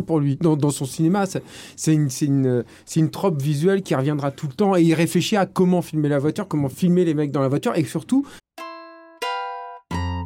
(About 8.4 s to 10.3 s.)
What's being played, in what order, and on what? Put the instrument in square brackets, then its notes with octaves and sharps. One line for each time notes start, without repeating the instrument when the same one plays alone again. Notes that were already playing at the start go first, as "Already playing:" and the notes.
[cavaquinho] E4 C6
B4 F5 G5
[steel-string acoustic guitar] F2 G4 A#5 [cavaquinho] B5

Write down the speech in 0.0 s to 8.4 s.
pour lui dans, dans son cinéma. C'est une c'est une c'est une trope visuelle qui reviendra tout le temps et il réfléchit à comment filmer la voiture, comment filmer les mecs dans la voiture et surtout